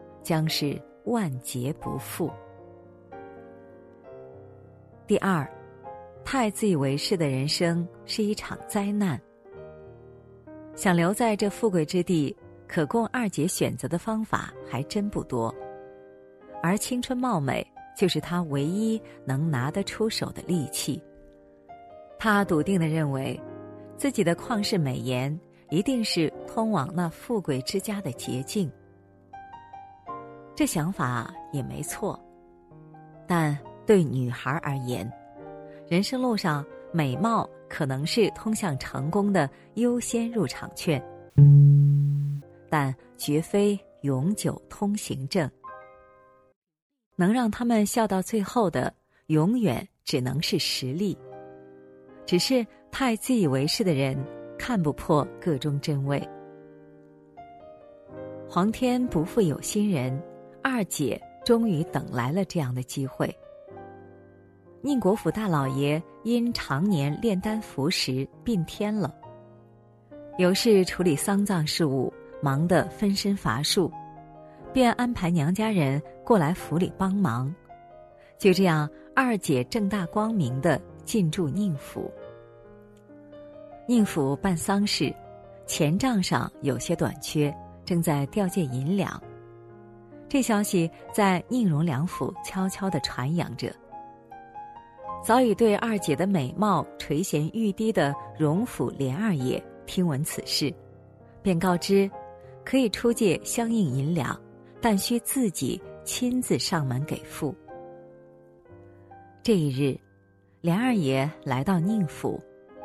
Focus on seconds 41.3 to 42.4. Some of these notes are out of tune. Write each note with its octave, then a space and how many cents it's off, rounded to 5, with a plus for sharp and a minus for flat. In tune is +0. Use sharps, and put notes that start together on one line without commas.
D3 -45